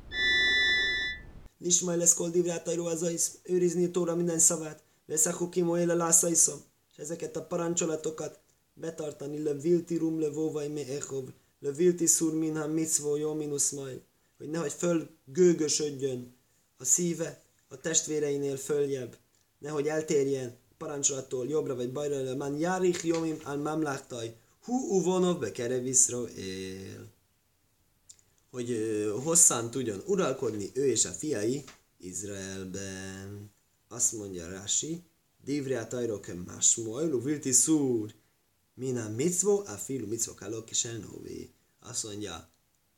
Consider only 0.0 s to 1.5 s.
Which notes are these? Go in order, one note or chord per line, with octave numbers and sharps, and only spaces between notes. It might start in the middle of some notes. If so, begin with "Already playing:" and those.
A6 B6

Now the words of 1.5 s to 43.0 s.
Lismaj lesz kol divrátajró az őrizni a tóra minden szavát. Veszakhu kimo éle lászaiszom. És ezeket a parancsolatokat betartani le vilti rum le vóvaj me echov, le vilti szur minha mitzvó jó minusz majd hogy nehogy fölgőgösödjön a szíve a testvéreinél följebb, nehogy eltérjen parancsolattól jobbra vagy bajra, man járich jomim al mamlachtaj, hu uvonov bekereviszro él. Hogy hosszan tudjon uralkodni ő és a fiai Izraelben. Azt mondja Rási, Divria tajro ke masmoilu vilti szúr, mina mitzvo, a filu mitzvo kalok Azt mondja,